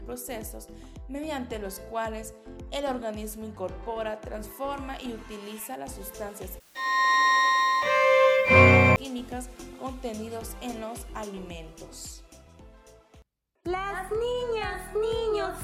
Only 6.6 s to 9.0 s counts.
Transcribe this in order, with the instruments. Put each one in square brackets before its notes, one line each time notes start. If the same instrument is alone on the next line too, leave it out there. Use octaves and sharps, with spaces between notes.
[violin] C6 A#6
[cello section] C5 [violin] D5
[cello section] F#2 B2 C5 [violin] D7